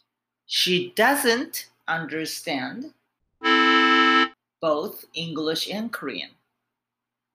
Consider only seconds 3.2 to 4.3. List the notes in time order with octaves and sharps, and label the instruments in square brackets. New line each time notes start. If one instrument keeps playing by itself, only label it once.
[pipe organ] C4 E4 A4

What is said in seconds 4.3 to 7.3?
both English and Korean.